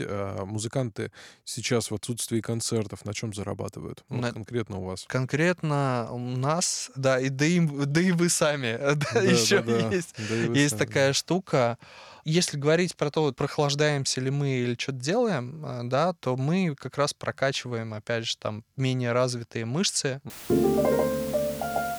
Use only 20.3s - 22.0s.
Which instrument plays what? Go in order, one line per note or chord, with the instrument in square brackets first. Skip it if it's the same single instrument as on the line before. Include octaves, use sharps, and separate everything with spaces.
[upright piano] D#2 D3 A3 C4 F4
G4
D5
C5
A#4
C5
D5
F5
F5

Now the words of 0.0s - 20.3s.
А музыканты сейчас в отсутствии концертов на чем зарабатывают? Вот На- конкретно у вас. Конкретно у нас, да, и да и, да и вы сами, да, Да, еще да, да. есть. Да Есть сами, такая штука. Если говорить про то, вот прохлаждаемся ли мы или что-то делаем, э, да, то мы как раз прокачиваем, опять же, там менее развитые мышцы, да.